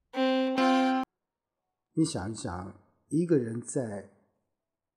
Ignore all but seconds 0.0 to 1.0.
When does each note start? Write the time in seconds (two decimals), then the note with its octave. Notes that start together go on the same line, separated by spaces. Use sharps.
0.14 C4
0.58 C4 F4 G5